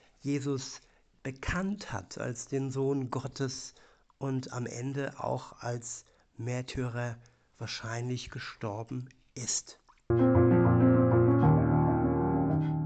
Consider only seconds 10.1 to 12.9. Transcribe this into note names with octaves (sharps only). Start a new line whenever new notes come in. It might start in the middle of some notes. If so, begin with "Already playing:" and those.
Already playing: A#2
C4
A#2
F3
A#2
C4
C4
A#2
C#4
D#2
D#3
D#3
D#3
C#4
F#3
C#4
D#3